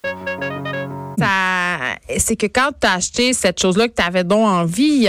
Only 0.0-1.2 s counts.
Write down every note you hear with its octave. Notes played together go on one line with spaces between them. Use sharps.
F#2 C#5
F#2
C#5
C#3 C#5
D#5
C#3
D#5
F#2 C#5
F#2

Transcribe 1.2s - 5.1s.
ça, c'est que quand tu as acheté cette chose-là que tu avais donc envie, il y,